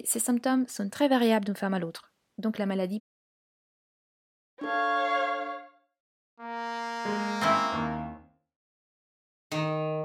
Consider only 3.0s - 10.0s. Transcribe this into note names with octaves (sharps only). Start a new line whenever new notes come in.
D4 A4 C#5 F5
A#3
G#3
C4 C#4 E4
D#2
D#3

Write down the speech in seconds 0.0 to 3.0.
ces symptômes sont très variables d'une femme à l'autre, donc la maladie